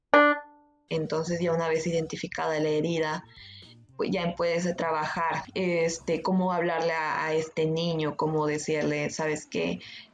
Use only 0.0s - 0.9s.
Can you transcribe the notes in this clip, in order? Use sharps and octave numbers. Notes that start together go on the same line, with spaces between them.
D4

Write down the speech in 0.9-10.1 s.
Entonces ya una vez identificada la herida, ya puedes trabajar, este, cómo hablarle a, este niño, cómo decirle, sabes que